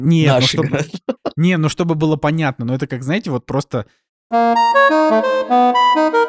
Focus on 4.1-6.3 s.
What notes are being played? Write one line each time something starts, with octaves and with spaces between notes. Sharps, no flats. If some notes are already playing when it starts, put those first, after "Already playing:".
A#3
A#5
C#5
D#4
A3
C5
B3
B5
D#4
A#4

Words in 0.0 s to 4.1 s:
Наш ну, чтобы... Не, ну, чтобы было понятно, но это как, знаете, вот просто